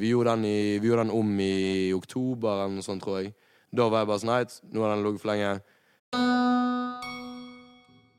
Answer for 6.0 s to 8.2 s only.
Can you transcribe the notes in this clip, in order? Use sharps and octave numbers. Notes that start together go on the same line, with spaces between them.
B3
C#6